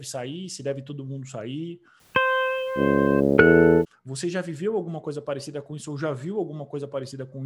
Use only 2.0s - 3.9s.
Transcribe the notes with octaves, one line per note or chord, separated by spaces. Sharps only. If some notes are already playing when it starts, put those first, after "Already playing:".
C5
C#2
E2 A4 F#6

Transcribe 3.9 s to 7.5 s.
Você já viveu alguma coisa parecida com isso ou já viu alguma coisa parecida com